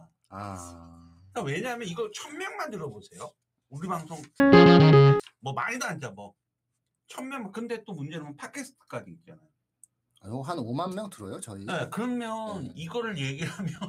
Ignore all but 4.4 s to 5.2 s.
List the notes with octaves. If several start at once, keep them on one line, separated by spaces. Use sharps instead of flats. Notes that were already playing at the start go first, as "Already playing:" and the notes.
Already playing: C#4
F3 G#4
F3
D#3
C#3 G#4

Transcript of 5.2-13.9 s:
뭐 많이도 안 잡어. 천 명. 근데 또 문제는 뭐 팟캐스트까지 있잖아요. 아, 이거 한 5만 명 들어요, 저희. 네, 그러면 네. 이거를 얘기하면